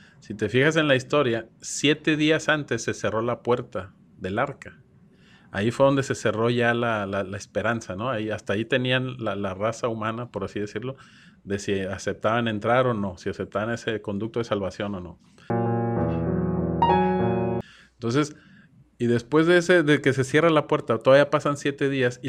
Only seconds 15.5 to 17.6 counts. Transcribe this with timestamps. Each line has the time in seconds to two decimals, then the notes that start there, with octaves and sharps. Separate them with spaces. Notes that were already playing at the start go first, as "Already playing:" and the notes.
Already playing: A#2 F#3
15.65 A#2
15.96 E2
16.27 F#3
16.58 E2
16.82 A#5
16.89 F#3 G#5
17.19 A#2